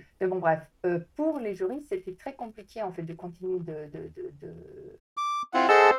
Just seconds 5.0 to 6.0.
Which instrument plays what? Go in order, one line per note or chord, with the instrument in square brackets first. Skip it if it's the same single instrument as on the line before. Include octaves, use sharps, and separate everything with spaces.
[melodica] D6
[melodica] C4 [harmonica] E4 F4 F#5
[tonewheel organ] G#4 A5 [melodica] A4 D#5 F#5 [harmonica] C5 E6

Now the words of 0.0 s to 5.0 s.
Mais bon, bref, euh, pour les juristes, c'était très compliqué en fait de continuer de, de- de- de